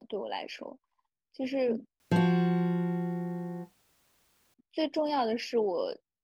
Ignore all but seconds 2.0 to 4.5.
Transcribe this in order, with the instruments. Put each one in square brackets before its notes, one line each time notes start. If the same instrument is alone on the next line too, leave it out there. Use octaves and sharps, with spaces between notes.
[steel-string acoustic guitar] F3 F#4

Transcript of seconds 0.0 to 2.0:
对我来说，就是